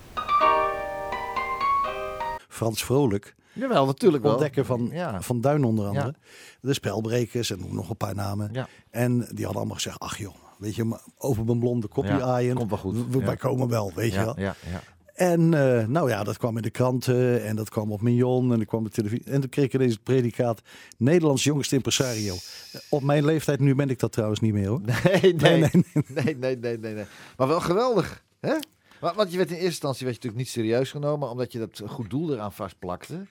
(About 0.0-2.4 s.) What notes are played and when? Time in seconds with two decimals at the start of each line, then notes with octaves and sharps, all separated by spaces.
0.17 D#6
0.29 D6
0.41 D#4 G4 A#4 D5 C#6
1.12 B5
1.36 C6
1.61 C#6
1.84 G4 C5 D#5
2.20 A#5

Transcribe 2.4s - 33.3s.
Frans Vrolijk. Jawel, natuurlijk wel. Ontdekker van, Ja. van Duin onder andere. De Spelbrekers en nog een paar namen. En die hadden allemaal gezegd, ach joh, weet je, over mijn blonde kopje Ja, aaien. komt wel goed. We-. Wij komen wel, weet je wel. ja, ja. En eh, nou ja, dat kwam in de kranten en dat kwam op Mignon en dat kwam op televisie. En toen kreeg ik ineens het predicaat Nederlands jongste impresario. Op mijn leeftijd, nu ben ik dat trouwens niet meer hoor. Nee, nee, Nee, nee, nee, nee, nee, nee, nee, nee. Maar wel geweldig, hè? Want want je werd in eerste instantie werd je natuurlijk niet serieus genomen, omdat je dat goed doel eraan vastplakte.